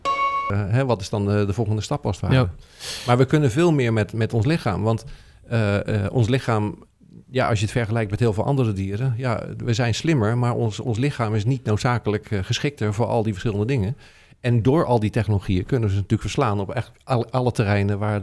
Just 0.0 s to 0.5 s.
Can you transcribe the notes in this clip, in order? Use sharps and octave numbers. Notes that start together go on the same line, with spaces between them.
C#5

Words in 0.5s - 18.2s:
hè? Wat is dan de, de volgende stap als het ware? Ja. Maar we kunnen veel meer met, met ons lichaam. Want ons lichaam, ja, als je het vergelijkt met heel veel andere dieren, ja, we zijn slimmer, maar ons, ons lichaam is niet noodzakelijk geschikter voor al die verschillende dingen. En door al die technologieën kunnen ze natuurlijk verslaan op echt alle, alle terreinen waar,